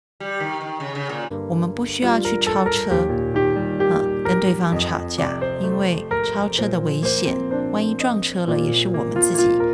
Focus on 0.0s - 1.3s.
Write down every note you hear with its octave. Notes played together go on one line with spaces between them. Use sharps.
G3
D#3
D#3
C#3
C#3
A#2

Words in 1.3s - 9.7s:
我们不需要去超车，啊，跟对方吵架。因为超车的危险，万一撞车了，也是我们自己